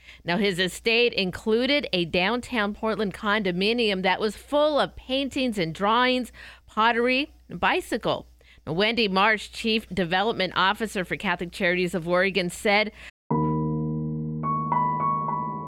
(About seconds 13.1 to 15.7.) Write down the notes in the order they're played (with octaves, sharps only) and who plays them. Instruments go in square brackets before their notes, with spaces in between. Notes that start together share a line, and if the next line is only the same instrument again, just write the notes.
[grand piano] D#2 D#3 A#3 B5
C#6
B5
C#6
B5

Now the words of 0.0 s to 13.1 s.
Now, his estate included a downtown Portland condominium that was full of paintings and drawings, pottery, and bicycle. Wendy Marsh, Chief Development Officer for Catholic Charities of Oregon, said,